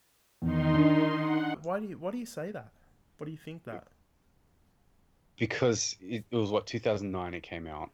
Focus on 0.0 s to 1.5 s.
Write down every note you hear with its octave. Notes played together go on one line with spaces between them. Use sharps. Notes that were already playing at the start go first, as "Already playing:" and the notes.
E2 D#3 D#4 C6
D4
F#5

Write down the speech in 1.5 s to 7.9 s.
Why do you? Why do you say that? What do you think that? Because it, it was what 2009 it came out.